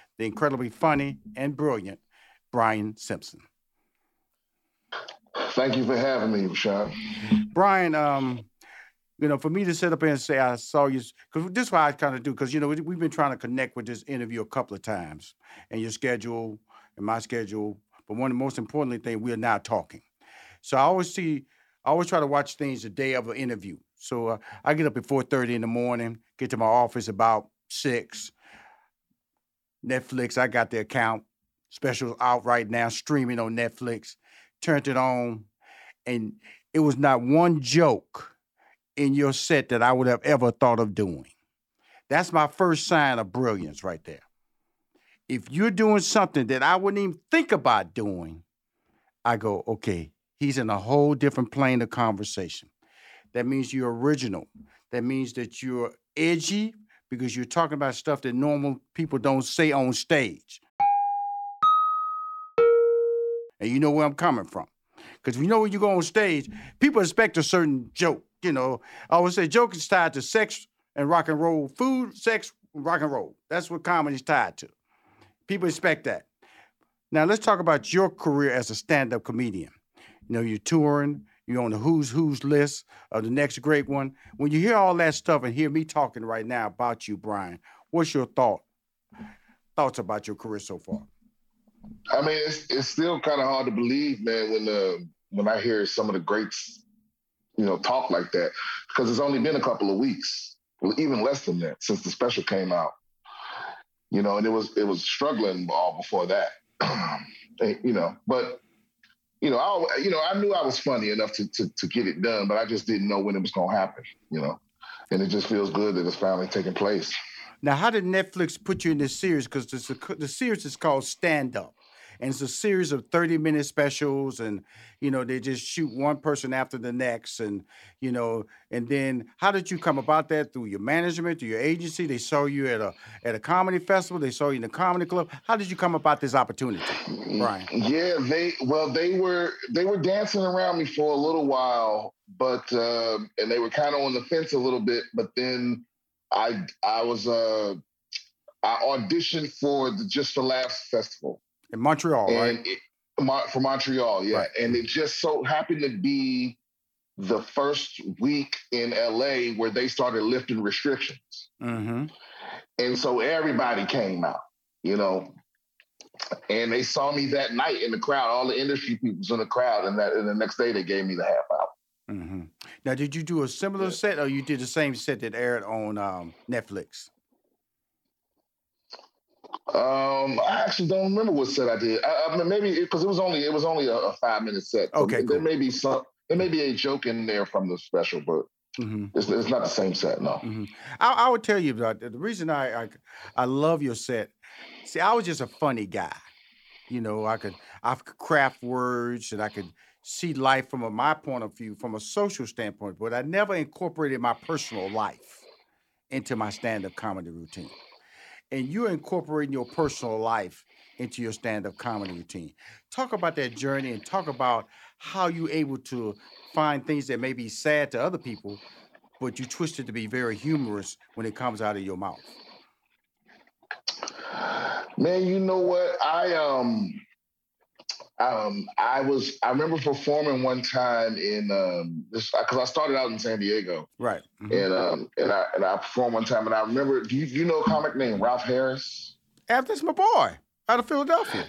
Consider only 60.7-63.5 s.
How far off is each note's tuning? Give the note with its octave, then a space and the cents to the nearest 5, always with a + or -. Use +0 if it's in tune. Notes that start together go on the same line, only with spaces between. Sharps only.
G#5 -40
D#6 +25
A#4 +5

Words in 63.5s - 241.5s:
And you know where I'm coming from. Because you know when you go on stage, people expect a certain joke. You know, I always say joke is tied to sex and rock and roll, food, sex, rock and roll. That's what comedy's tied to. People expect that. Now let's talk about your career as a stand-up comedian. You know, you're touring, you're on the who's who's list of the next great one. When you hear all that stuff and hear me talking right now about you, Brian, what's your thought thoughts about your career so far? I mean, it's it's still kind of hard to believe, man, when uh, when I hear some of the greats, you know, talk like that, because it's only been a couple of weeks, well, even less than that, since the special came out. You know, and it was it was struggling all before that. you know, but you know, I you know I knew I was funny enough to, to to get it done, but I just didn't know when it was going to happen. You know, and it just feels good that it's finally taking place. Now, how did Netflix put you in this series? Because the series is called Stand Up. And it's a series of 30 minute specials, and you know, they just shoot one person after the next. And, you know, and then how did you come about that? Through your management, through your agency? They saw you at a at a comedy festival, they saw you in a comedy club. How did you come about this opportunity, Brian? Yeah, they well, they were they were dancing around me for a little while, but uh, and they were kind of on the fence a little bit, but then I I was uh I auditioned for the Just for Laughs festival in Montreal, right? It, for Montreal, yeah, right. and it just so happened to be the first week in LA where they started lifting restrictions, mm-hmm. and so everybody came out, you know, and they saw me that night in the crowd. All the industry people was in the crowd, and that and the next day they gave me the half hour. Mm-hmm. Now, did you do a similar yeah. set, or you did the same set that aired on um, Netflix? Um, I actually don't remember what set I did. I, I mean, maybe because it, it, was only it was only a, a five minute set. Okay, so cool. there may be some There may be a joke in there from the special, but mm-hmm. it's, it's, not the same set. No. Mm-hmm. I, I, would tell you that the reason I, I I love your set. See, I was just a funny guy. You know, I could I could craft words and I could see life from a, my point of view, from a social standpoint, but I never incorporated my personal life into my stand-up comedy routine. And you're incorporating your personal life into your stand-up comedy routine. Talk about that journey and talk about how you're able to find things that may be sad to other people, but you twist it to be very humorous when it comes out of your mouth. Man, you know what? I um um, I was I remember performing one time in um this because I started out in San Diego, right? Mm-hmm. And um and I and I performed one time and I remember do you, do you know a comic named Ralph Harris? That's my boy out of Philadelphia.